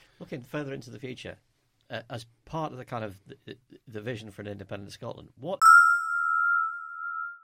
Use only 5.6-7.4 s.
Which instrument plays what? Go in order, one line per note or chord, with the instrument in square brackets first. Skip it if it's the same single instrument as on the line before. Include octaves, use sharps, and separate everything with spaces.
[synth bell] E6 F6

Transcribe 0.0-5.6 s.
Looking further into the future, uh, as part of the kind of the, the vision for an independent Scotland, what